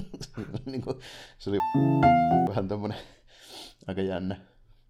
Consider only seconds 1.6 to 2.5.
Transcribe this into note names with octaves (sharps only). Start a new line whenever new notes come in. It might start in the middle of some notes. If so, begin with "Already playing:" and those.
Already playing: A5
C#3 E3
E2 F5
C3 F3 F#5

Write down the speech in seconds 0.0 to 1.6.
niin kuin, se oli